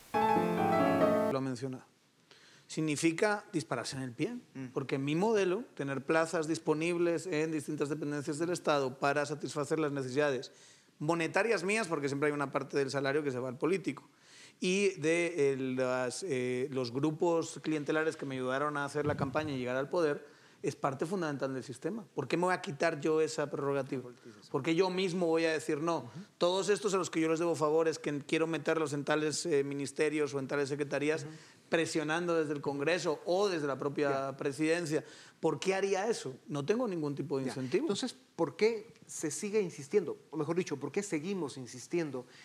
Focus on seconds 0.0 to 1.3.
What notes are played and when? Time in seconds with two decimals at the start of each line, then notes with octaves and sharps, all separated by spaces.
0.14 A3 G#5
0.21 A5
0.29 G#5
0.36 F3
0.57 G#2 G5
0.72 E5
0.79 C#4
0.86 E5
1.01 A3 D#5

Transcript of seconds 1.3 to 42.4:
lo ha mencionado, significa dispararse en el pie, mm. porque mi modelo, tener plazas disponibles en distintas dependencias del Estado para satisfacer las necesidades monetarias mías, porque siempre hay una parte del salario que se va al político, y de eh, eh, los grupos clientelares que me ayudaron a hacer la campaña y llegar al poder, es parte fundamental del sistema. ¿Por qué me voy a quitar yo esa prerrogativa? ¿Por qué yo mismo voy a decir no? Todos estos a los que yo les debo favores, que quiero meterlos en tales eh, ministerios o en tales secretarías, presionando desde el Congreso o desde la propia presidencia, ¿por qué haría eso? No tengo ningún tipo de incentivo. Entonces, ¿por qué se sigue insistiendo, o mejor dicho, por qué seguimos insistiendo